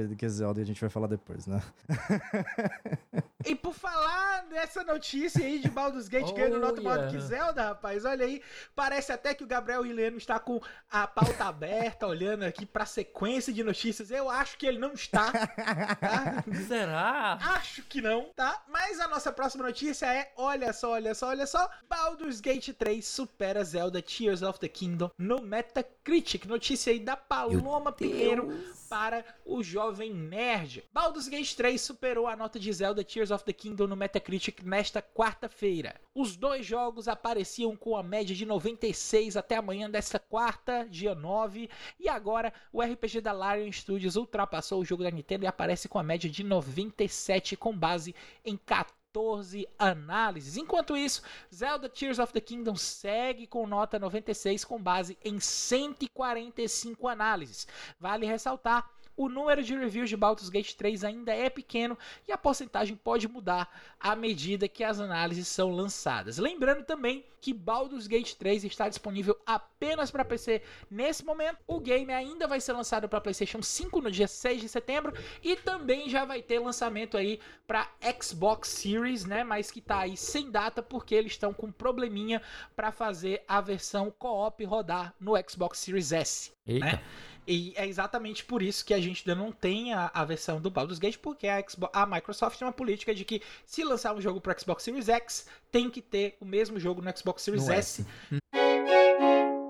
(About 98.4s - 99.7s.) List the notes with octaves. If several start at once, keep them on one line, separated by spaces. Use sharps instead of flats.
C#4 G#4 B4 F#5
F#4 C#5 G#5
C#4 F4 G#4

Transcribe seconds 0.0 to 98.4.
do que Zelda e a gente vai falar depois, né? e por falar dessa notícia aí de Baldur's Gate oh, ganhando nota yeah. maior do que Zelda, rapaz, olha aí, parece até que o Gabriel Hileno está com a pauta aberta, olhando aqui pra sequência de notícias. Eu acho que ele não está. Tá? Será? Acho que não, tá? Mas a nossa próxima notícia é: olha só, olha só, olha só. Baldur's Gate 3 supera Zelda Tears of the Kingdom no Metacritic. Notícia aí da Paloma Pinheiro para o Jovem Nerd. Baldur's Gate 3 superou a nota de Zelda Tears of the Kingdom no Metacritic nesta quarta-feira. Os dois jogos apareciam com a média de 96 até amanhã desta quarta, dia 9, e agora o RPG da Larian Studios ultrapassou o jogo da Nintendo e aparece com a média de 97 com base em 14 14 análises. Enquanto isso, Zelda Tears of the Kingdom segue com nota 96 com base em 145 análises. Vale ressaltar o número de reviews de Baldur's Gate 3 ainda é pequeno e a porcentagem pode mudar à medida que as análises são lançadas. Lembrando também que Baldur's Gate 3 está disponível apenas para PC nesse momento. O game ainda vai ser lançado para PlayStation 5 no dia 6 de setembro e também já vai ter lançamento aí para Xbox Series, né, mas que tá aí sem data porque eles estão com probleminha para fazer a versão co-op rodar no Xbox Series S, Eita. né? E é exatamente por isso que a gente ainda não tem a, a versão do Baldur's Gate, porque a, Xbox, a Microsoft tem uma política de que se lançar um jogo para Xbox Series X, tem que ter o mesmo jogo no Xbox Series no S. Uhum.